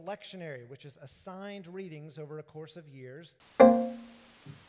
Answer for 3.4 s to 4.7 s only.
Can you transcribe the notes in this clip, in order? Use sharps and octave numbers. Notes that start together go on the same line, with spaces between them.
A#3 C4 C5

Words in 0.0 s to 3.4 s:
lectionary, which is assigned readings over a course of years